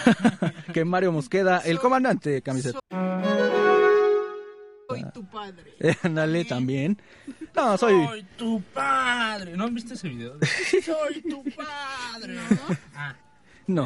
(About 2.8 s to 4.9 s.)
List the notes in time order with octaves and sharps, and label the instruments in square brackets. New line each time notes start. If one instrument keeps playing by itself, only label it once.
[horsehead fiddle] F#3
[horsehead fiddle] G#3 [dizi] C#5
[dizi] B4
[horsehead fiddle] F#4 [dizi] G#4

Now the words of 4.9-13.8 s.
Soy tu padre. Ándale también. No, soy soy tu padre. ¿No han visto ese video? soy tu padre. Ah, no.